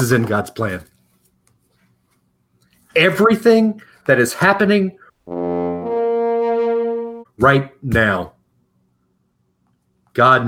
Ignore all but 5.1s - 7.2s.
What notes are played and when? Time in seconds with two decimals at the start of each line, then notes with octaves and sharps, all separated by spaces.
5.28 F2
5.84 A#3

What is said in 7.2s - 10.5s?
right now, God